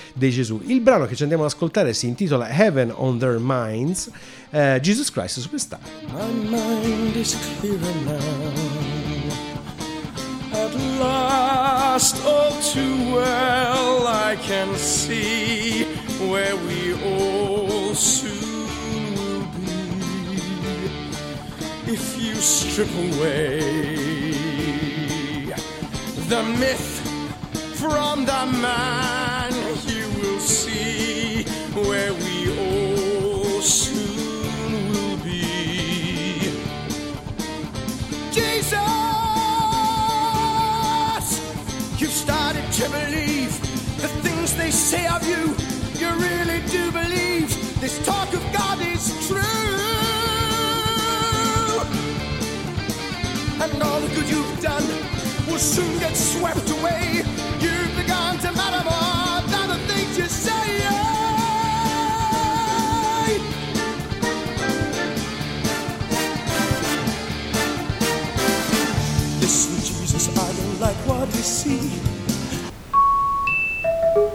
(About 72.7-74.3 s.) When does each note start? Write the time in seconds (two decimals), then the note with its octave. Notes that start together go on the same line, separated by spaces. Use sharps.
72.93 C#6
73.47 E7
73.84 E5
74.03 E5
74.16 G#4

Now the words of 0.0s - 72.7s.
di Gesù. Il brano che ci andiamo ad ascoltare si intitola Heaven on Their Minds, eh, Jesus Christ Superstar. My mind is clearer now. At last, all too well, I can see where we all soon will be. If you strip away the myth from the man, you will see where we all to believe the things they say of you. You really do believe this talk of God is true. And all the good you've done will soon get swept away. You've begun to matter more than the things you say. Listen, Jesus, I don't like what I see.